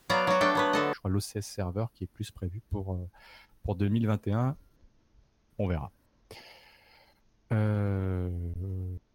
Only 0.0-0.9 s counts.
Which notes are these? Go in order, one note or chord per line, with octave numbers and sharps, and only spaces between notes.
F#3 B3 D5 F5 A#5
F#3 F#4
A3 D4 A4 G5
F#3 B3 B4
D3 A4 D#5